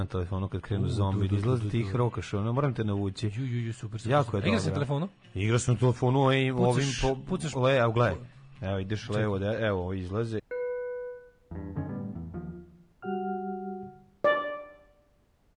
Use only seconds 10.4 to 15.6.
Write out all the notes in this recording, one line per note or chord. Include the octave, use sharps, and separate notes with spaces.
B4
E2 G2
F#2 D3 D#3 C#4
A2 G3 B3
E2
D#2 F3
G3 F#4 G4 F#5 F6
D5